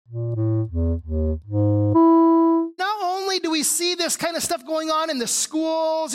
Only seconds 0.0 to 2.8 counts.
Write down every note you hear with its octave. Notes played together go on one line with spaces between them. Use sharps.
A#2
A2
E2
D#2
G#2
E4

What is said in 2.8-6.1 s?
not only do we see this kind of stuff going on in the schools,